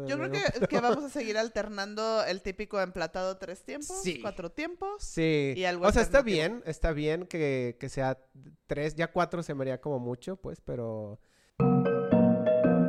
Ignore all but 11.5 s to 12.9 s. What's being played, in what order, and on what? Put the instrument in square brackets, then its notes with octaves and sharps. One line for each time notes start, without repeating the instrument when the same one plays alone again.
[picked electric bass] C#3 F#3 B3 [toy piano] A#4
[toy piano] A#4 C#5
[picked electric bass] A#2 F#3 A#3 [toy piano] B4 D#5
[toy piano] B4 D#5
[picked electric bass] F3 B3 [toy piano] A#4 C#5